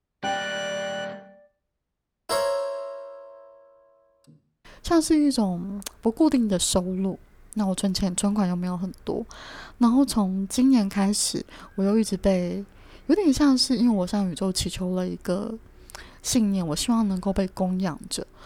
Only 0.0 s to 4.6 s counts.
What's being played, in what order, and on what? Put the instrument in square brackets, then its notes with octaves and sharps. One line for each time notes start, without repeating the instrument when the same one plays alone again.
[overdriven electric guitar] G3 A#3 [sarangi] D5 [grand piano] G5 [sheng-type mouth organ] F#6
[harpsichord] E4 A#4 C5 C#5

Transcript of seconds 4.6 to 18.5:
像是一种不固定的收入。那我存钱存款又没有很多，然后从今年开始，我又一直被有点像是因为我向宇宙祈求了一个。信念，我希望能够被供养着。